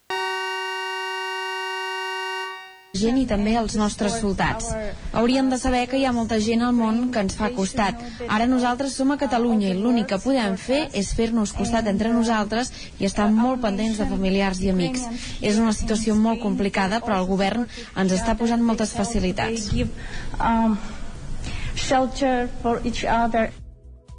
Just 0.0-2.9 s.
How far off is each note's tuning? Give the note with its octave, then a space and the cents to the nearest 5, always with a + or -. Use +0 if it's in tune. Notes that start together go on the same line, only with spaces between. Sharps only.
F#4 +40 A#5 +0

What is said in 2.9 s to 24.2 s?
gent i també als nostres soldats. Hauríem de saber que hi ha molta gent al món que ens fa costat. Ara nosaltres som a Catalunya i l'únic que podem fer és fer-nos costat entre nosaltres i estar molt pendents de familiars i amics. És una situació molt complicada, però el govern ens està posant moltes facilitats. Um, shelter for each other.